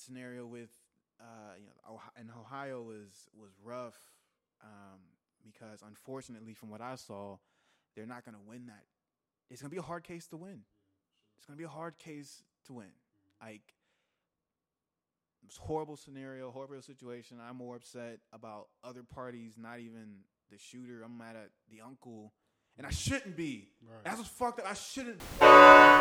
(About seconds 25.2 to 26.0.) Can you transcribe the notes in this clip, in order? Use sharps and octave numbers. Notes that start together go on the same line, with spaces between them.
D3 F#4 B4 C#5 D#5